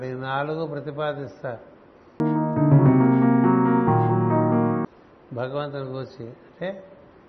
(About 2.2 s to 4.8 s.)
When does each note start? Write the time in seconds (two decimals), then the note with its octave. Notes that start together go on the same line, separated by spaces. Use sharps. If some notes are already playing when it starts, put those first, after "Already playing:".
Already playing: D#3 A#3 E4
2.35 D#4
2.56 D3 D#4
2.71 C#3
2.79 F#3
2.86 C3
3.00 A#3
3.22 A#3
3.44 F#3
3.65 A#3
3.87 A#2 D#3
4.09 F#3
4.30 D#4
4.52 A#3